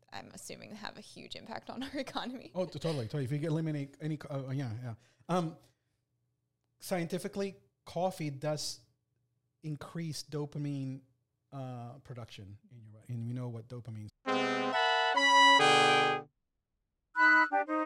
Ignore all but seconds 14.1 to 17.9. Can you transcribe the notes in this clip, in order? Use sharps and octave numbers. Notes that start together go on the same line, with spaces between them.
C3 G#3 B3 C4
A#4 E5 F#5 A5 B5
C#4 B5
B2 D3 G#4 G5
D#4 B5 E6 F#6
D4 G4
D#4 C5